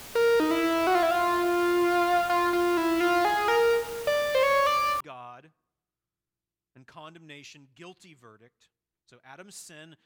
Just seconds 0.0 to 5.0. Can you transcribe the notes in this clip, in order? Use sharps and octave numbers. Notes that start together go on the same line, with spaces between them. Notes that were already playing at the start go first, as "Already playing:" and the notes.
A#4
D#4
E4
F#4
F4
E4
F4
F4
F4
E4
F4
G#4
A#4
D5
C5
C#5
D5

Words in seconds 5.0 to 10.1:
God and condemnation, guilty verdict. So Adam's sin